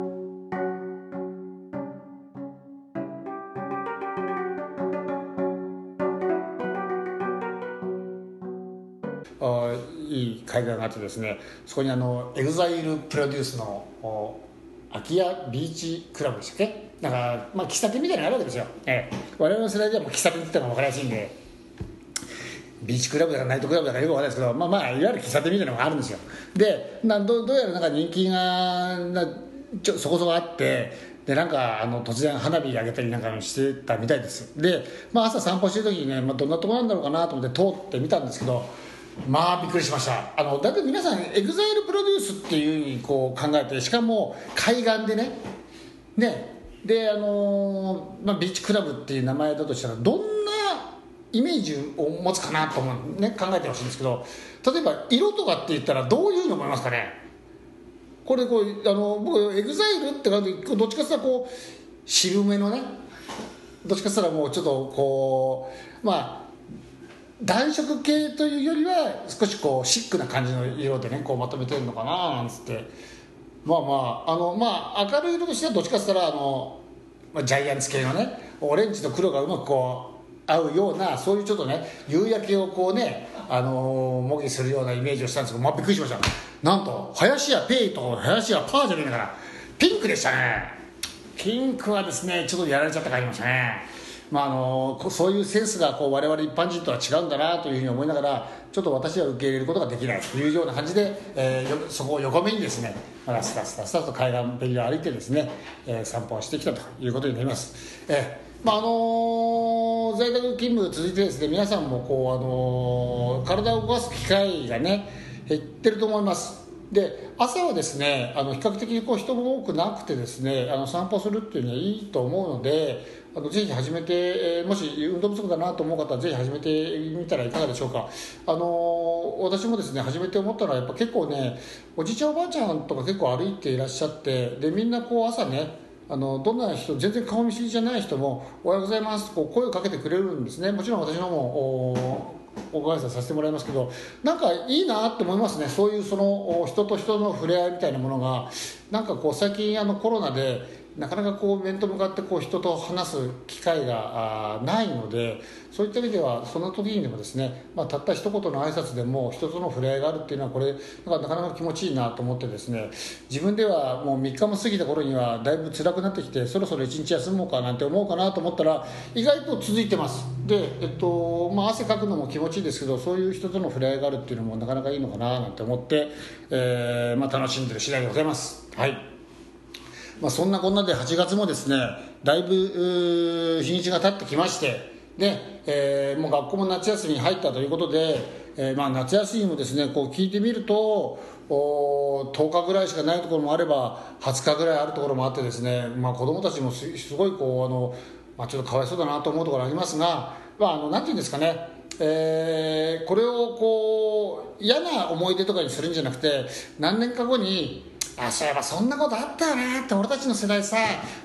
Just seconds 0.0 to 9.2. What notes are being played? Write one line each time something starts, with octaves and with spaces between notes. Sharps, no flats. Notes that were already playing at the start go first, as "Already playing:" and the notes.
Already playing: F#3 C#4
F#3 C#4 F#4
F#3 C#4
C#3 G3 C#4 D4
C#3 G3 C#4
C#3 G3 C#4 E4
G4
C#3 G3 C#4 G4
G4
A#4
G4
F#3 C#4 G4
G4
F#4
D4
F#3 C#4
D4
C#4
F#3 C#4
F#3 C#4 D4
F#4
E4
F#3 B3 B4
G4
F#4
F#4
F#3 B3 G4
A#4
B4
F#3 B3
F#3 B3
D3 G3 A#3 C#4 B4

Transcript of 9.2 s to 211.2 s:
あーいい海岸があってですねそこにあの EXILE プロデュースの お秋谷ビーチクラブでしたっけ？なんか、まあ、喫茶店みたいなのがあるわけですよ、ええ、我々の世代ではもう喫茶店って言ったら分かりやすいんで。ビーチクラブだかナイトクラブだかよくわかんないですけど、まあまあ、いわゆる喫茶店みたいなのがあるんですよ。で、などどうやらなんか人気がなちょそこそこあって、で、なんかあの突然花火上げたりなんかしてたみたいです。で、まあ朝散歩してる時にね、まあ、どんなとこなんだろうかなと思って通ってみたんですけど、まあびっくりしました。あの、だって皆さん、 EXILE プロデュースっていうふうにこう考えて、しかも海岸でね、ねであのーまあ、ビーチクラブっていう名前だとしたらどんなイメージを持つかなと思う、ね、考えてほしいんですけど例えば色とかって言ったらどういうふうに思いますかね？これこうあの僕 EXILE って感じどっちかっていうとこう 渋めのねどっちかっていうともうちょっとこうまあ暖色系というよりは少しこうシックな感じの色でねこうまとめてるのかななんつって。まあまああのまあ明るい色としてはどっちかって言ったらあの、まあ、ジャイアンツ系のねオレンジと黒がうまくこう合うようなそういうちょっとね夕焼けをこうねあの模擬するようなイメージをしたんですけどまあびっくりしました。なんと林家ペイと林家パーじゃねえからピンクでしたね。ピンクはですねちょっとやられちゃった感じましたね。まあ、あのそういうセンスがこう我々一般人とは違うんだなというふうに思いながらちょっと私は受け入れることができないというような感じで、えーそこを横目にですね、まあ、スタスタスタと海岸べりを歩いてですね、えー散歩をしてきたということになります、えーまああの在宅勤務続いてですね皆さんもこう、あの体を動かす機会がね減ってると思います。で朝はですねあの比較的こう人も多くなくてですねあの散歩するっていうのはいいと思うのであのぜひ始めて、えもし運動不足だなと思う方はぜひ始めてみたらいかがでしょうか。あの私もですね始めて思ったのはやっぱ結構ねおじいちゃんおばあちゃんとか結構歩いていらっしゃってでみんなこう朝ねあのどんな人全然顔見知りじゃない人も「おはようございます」とこう声をかけてくれるんですね。もちろん私のもおおご挨拶させてもらいますけどなんかいいなって思いますね。そういうその人と人の触れ合いみたいなものが。なんかこう最近あのコロナでなかなかこう面と向かってこう人と話す機会がないのでそういった意味ではその時にでもですね、まあ、たった一言の挨拶でも人との触れ合いがあるっていうのはこれなかなかなか気持ちいいなと思ってですね 自分ではもう3日も過ぎた頃にはだいぶ辛くなってきてそろそろ1日休もうかなんて思うかなと思ったら意外と続いてます。で、えっとまあ、汗かくのも気持ちいいですけどそういう人との触れ合いがあるっていうのもなかなかいいのかななんて思って、えーまあ、楽しんでる次第でございます。はい。まあ、そんなこんなで8月もですね だいぶ日にちが経ってきましてで、えー、もう学校も夏休みに入ったということで、えー、まあ夏休みもですねこう聞いてみると お10日ぐらいしかないところもあれば20日ぐらいあるところもあってですね、まあ、子どもたちもす ごいこうあの、まあ、ちょっとかわいそうだなと思うところありますが、まあ、あのなんていうんですかねえー、これをこう嫌な思い出とかにするんじゃなくて何年か後にあそういえばそんなことあったよねって俺たちの世代さ